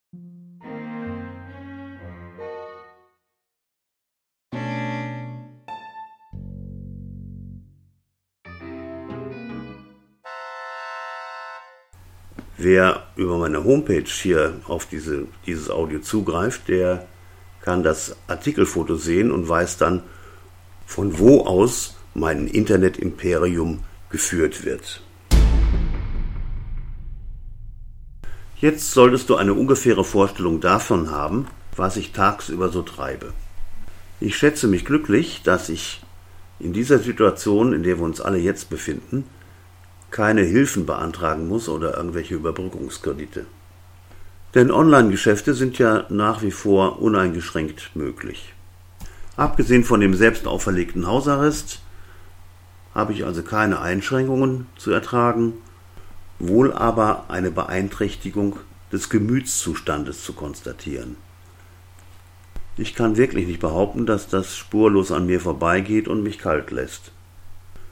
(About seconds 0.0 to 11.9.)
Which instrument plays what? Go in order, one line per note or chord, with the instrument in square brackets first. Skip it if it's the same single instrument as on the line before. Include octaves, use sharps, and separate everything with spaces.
[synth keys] F3
[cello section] D#3 A#3 C4 [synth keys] A#5
[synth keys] F#2 G6
[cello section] C#4
F2 F3
[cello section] F#4 D#5 [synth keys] A#4 A5
[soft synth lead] B2 [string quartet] A3 C#4 D4
[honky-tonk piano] A5
[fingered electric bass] F#1
[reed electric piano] F2 D#6 [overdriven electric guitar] D5
[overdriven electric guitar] C3 [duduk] E4
[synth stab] B2 G#3 C4
[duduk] A#3 [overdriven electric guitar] B4
[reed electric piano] C2 D#4 D6 [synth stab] G#3
[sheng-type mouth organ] C5 E5 F#5 A5 A#5